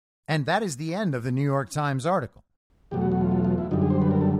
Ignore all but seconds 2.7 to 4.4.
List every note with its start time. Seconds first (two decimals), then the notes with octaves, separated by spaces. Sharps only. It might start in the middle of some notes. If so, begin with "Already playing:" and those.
2.91 E2 B2 F#3 A3 G4
3.02 F#4
3.12 F#4
3.21 F4
3.31 F4
3.45 F4
3.58 E4
3.71 F#2 D3 G3 D#4
3.82 G#4
3.90 C5
4.02 B4
4.11 A#4
4.21 A4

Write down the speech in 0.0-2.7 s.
And that is the end of the New York Times article.